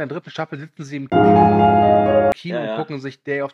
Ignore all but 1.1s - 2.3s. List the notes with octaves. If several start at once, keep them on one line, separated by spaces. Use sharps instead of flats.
G#2 F3 G#3 F5
G#5
F5
D#5
C#5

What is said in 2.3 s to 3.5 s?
Kino Ja, ja. und gucken sich Day of